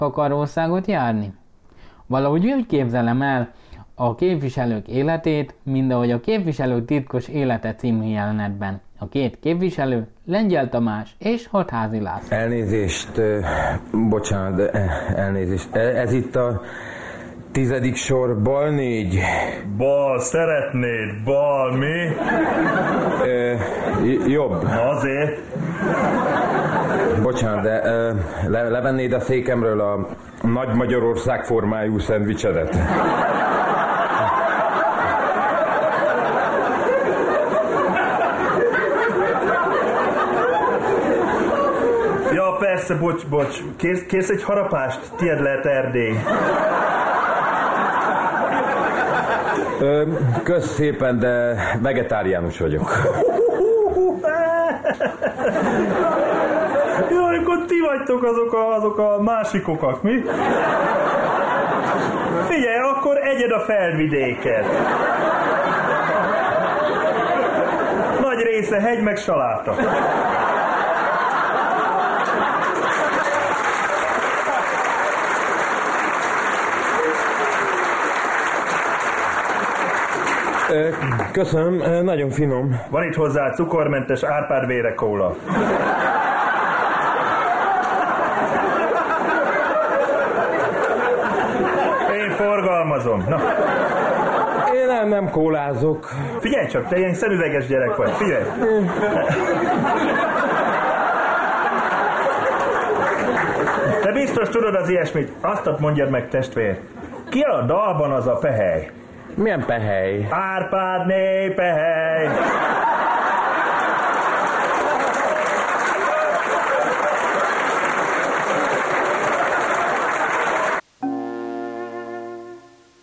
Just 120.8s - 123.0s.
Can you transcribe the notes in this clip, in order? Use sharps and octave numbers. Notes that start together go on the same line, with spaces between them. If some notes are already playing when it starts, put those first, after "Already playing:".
A#2 C#4 F4